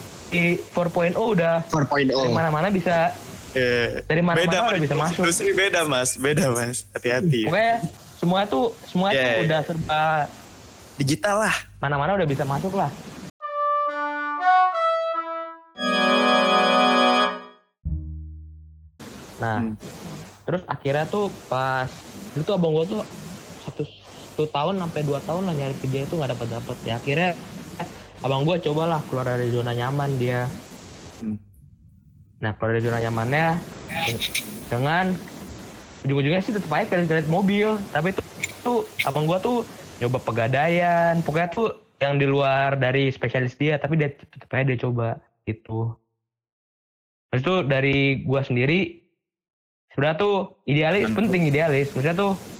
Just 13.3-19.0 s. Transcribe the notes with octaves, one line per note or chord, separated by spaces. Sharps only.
D5
D4
F#4
E5
E4
F#3 G#3 B3 D5 D#5 G#6
D#2 D#3